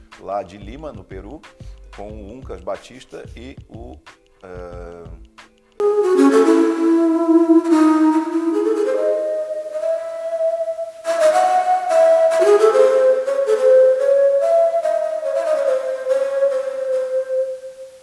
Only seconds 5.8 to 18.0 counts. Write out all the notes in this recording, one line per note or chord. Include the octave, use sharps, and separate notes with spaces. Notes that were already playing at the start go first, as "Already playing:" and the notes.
Already playing: G#4
F#4
C#4
A4
E4
E4
D#4
E4
D#4
E4
G#4
A4
G#4
C5
D#5
D#5
E5
E5
D#5
F#5
E5
E5
F#4
G#4
A4
C5
C#5
A4
C5
C#5
E5
D#5
D#5
C#5
E5
D#5
C#5
C5
C#5
C5
C5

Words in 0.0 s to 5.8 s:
lá de Lima, no Peru, com o Uncas Batista e o, uh,